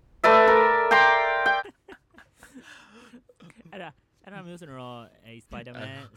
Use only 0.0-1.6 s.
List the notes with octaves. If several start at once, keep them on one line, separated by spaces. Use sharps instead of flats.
A3 B4 D5 E5
A#4
G5 A#5 C6 D6
G5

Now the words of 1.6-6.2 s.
အဲ့ဒါ အဲ့ဒါမျိုးဆိုတော့အဲ Spider-Man